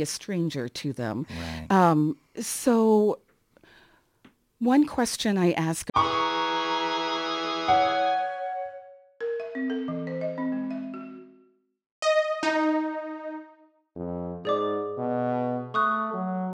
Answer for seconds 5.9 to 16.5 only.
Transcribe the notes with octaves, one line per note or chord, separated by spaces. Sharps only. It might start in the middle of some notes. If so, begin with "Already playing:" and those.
E3 G#5 A#5 C#6 D#6
C#5 F#5
A#4
E5
C4
A4
E3
C5
D#5
C4
G#3
E5
F#4
D#5
D#4
F2
G#2 G#4 D5 D6
B2
A3 C#6 D#6 F#6
F#3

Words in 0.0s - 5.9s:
a stranger to them. Right. Um, so one question I ask